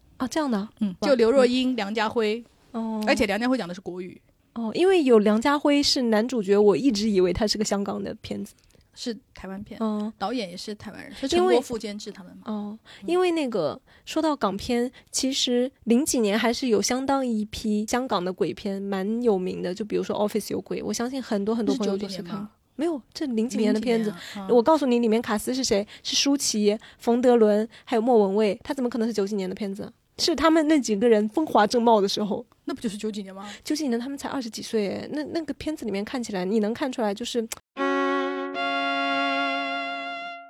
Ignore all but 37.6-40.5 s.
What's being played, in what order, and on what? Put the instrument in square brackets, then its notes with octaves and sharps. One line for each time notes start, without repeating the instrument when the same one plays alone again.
[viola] C#4 [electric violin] F#4
[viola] C#4 [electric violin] F5